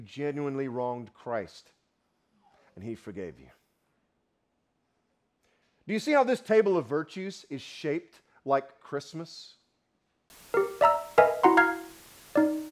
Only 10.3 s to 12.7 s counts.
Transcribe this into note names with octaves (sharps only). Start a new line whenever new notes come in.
G4 A#4
D5 E5 A#5 E6
A#4 B4 D#5 E5 G#5
E4 F#4 F#5 A#5 C6
F5 A#5 F6 G#6 C7
D#4 D5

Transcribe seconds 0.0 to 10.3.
genuinely wronged Christ, and He forgave you. Do you see how this table of virtues is shaped like Christmas.